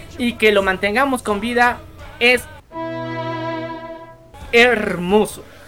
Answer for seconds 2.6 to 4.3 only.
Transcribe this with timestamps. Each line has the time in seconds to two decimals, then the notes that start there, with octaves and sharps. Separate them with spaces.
2.73 B2 E4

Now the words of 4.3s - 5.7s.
hermoso.